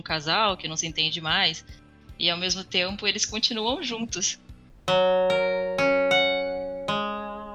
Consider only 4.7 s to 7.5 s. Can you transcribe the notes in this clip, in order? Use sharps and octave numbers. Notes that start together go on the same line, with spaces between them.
F#3
A#4
C#4
F#5
G#3